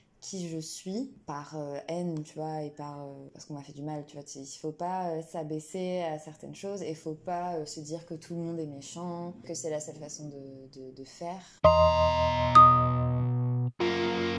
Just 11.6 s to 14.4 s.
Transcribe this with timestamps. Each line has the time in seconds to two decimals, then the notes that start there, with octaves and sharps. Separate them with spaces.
11.64 E2 B2 D#5 A#5 C6
12.55 D#6
13.80 F#2 A#3 F4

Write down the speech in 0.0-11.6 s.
qui je suis par euh, haine, tu vois, et par euh, parce qu'on m'a fait du mal, tu vois. Il faut pas euh, s'abaisser à certaines choses et faut pas se dire que tout le monde est méchant, que c'est la seule façon de, de, de faire,